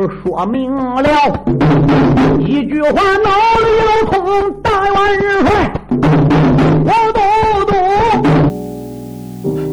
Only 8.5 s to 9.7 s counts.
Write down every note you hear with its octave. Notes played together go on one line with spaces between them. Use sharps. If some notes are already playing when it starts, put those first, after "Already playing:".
Already playing: B1 B2 G#3 D4
C2 C3 D#3 G3